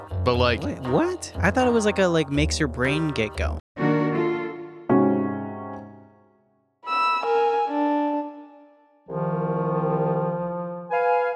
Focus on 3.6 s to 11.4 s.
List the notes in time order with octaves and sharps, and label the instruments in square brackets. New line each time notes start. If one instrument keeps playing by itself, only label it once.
[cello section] D#3 A#3 D4 F#4 A#4
F4 A4
[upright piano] G#2 C3 C#4 F#4
[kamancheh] B5 E6
A#4 G#5
D4
[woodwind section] C2 D#3 [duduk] F3
[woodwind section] B4 F5 G#5